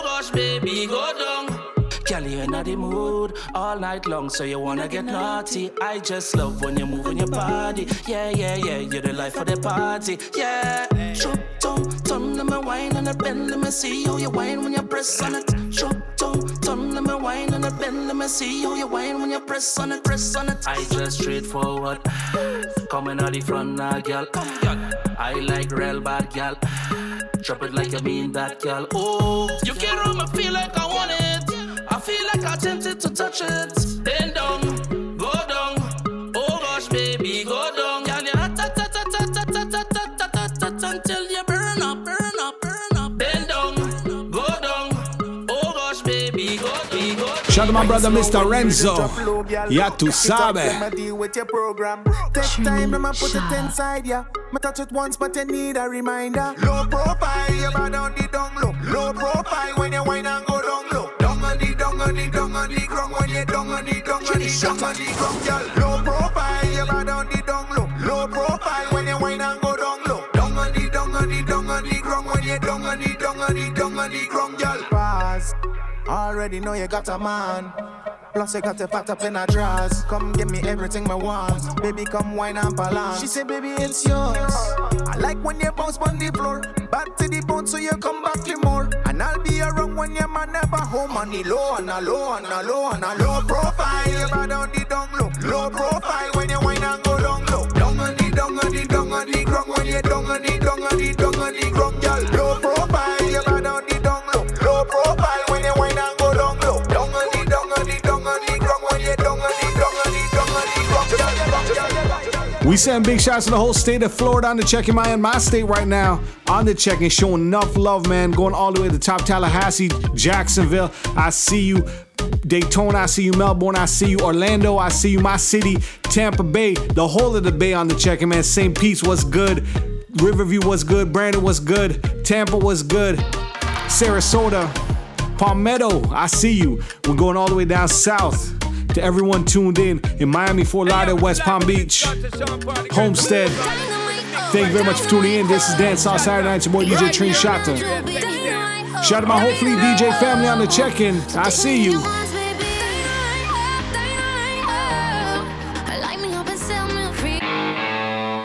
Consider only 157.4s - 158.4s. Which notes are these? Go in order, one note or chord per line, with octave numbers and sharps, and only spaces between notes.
G#2 D#3
A2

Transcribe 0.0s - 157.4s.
gosh, baby, go down. Girl, you in the mood all night long, so you wanna get naughty. I just love when you're moving your body. Yeah, yeah, yeah, you're the life of the party. Yeah. Shut down, turn let me wine and I bend, let me see how you wine when you press on it. Shut turn let me wine and I bend, let me see how you wine when you press on it, press on it. I just straightforward, coming out the front now, girl. I like real bad gal. Drop it like you mean that, girl. Oh, you can't run me feel like I want it. I feel like I tempted to touch it. Bend down, Shout out to my brother Mr. Renzo. Ya tu sabe. Take time, I'ma put it inside ya. Me touch it once, but you need a reminder. Low profile, you bad on the down low. Low profile when you whine and go down low. Down on the, down on the, down on the ground when you down on the, down on the, down on the ground, girl. Low profile, you bad on the down low. Low profile when you whine and go down low. Down on the, down on the, down on the ground when you down on the, down on the, down on the ground, girl. Pause. Already know you got a man. Plus you got the fat up in her drawers. Come give me everything me want. Baby, come wine and balance. She said, baby, it's yours. I like when you bounce on the floor. Back to the bone so you come back to more. And I'll be around when your man never home on the low and a low and a low and a low profile. You bad on the down low. Low profile when you wine and go down low. Down on the, down on the, down on the ground. When you down on the, down on the, down on the ground, girl. Low profile. We send big shouts to the whole state of Florida on the check in my in my state right now. On the check showing enough love, man. Going all the way to top Tallahassee, Jacksonville. I see you. Daytona, I see you. Melbourne, I see you. Orlando, I see you. My city, Tampa Bay, the whole of the Bay on the check in, man. St. Pete's was good. Riverview was good. Brandon was good. Tampa was good. Sarasota, Palmetto, I see you. We're going all the way down south. To everyone tuned in in Miami, Fort Lauderdale, West Palm Beach, Homestead. Thank you very much for tuning in. This is Dance Sauce Saturday Night. Your boy DJ Trini Shatta. Shout out my fleet DJ family on the check-in. I see you.